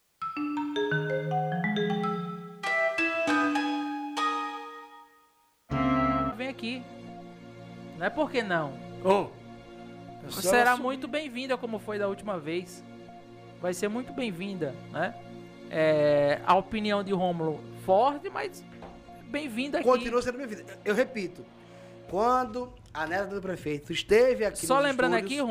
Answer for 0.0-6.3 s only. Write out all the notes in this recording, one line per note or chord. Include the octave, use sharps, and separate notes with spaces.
E6
D4
A#5
G#4
D#3
C5
F#5
F3
G#3
G#4
G5
E6
G4 E5
E4 E7
B3 D4 G#5 G6
G#5
A#4 G#5 D#6
C#2 C#3 A#3 C4 E5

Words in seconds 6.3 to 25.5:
vem aqui. Não é por que não? Oh, Será muito bem-vinda como foi da última vez. Vai ser muito bem-vinda, né? É, a opinião de Rômulo forte, mas bem-vinda aqui. Continua sendo bem-vindo. Eu repito, quando a neta do prefeito esteve aqui Só nos lembrando estúdios- aqui,